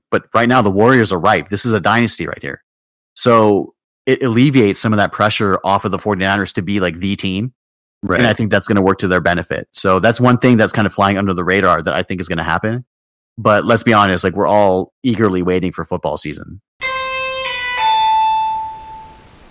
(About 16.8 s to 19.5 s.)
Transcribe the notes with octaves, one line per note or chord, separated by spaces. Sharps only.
C5
B4
A5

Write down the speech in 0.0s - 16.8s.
But right now the Warriors are ripe. This is a dynasty right here. So it alleviates some of that pressure off of the 49ers to be like the team. Right. And I think that's going to work to their benefit. So that's one thing that's kind of flying under the radar that I think is going to happen. But let's be honest, like we're all eagerly waiting for football season.